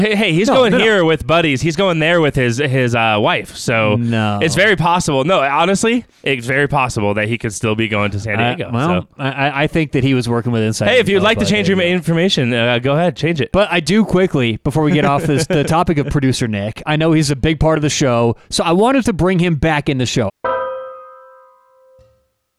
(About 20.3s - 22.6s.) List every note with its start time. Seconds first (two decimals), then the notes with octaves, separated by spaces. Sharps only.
20.44 C5 B5 D#6 E6 G6